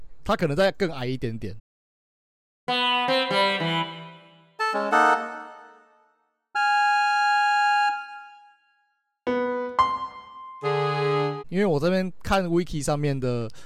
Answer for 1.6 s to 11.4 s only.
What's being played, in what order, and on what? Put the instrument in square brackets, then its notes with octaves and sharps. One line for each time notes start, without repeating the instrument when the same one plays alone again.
[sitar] B3
C4
G3
E3
[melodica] A4 A5
G#3 C#4
A#3 D#4 A4 F#5
[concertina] G#5 F6
[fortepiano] B3
C6
[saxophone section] D3 G#4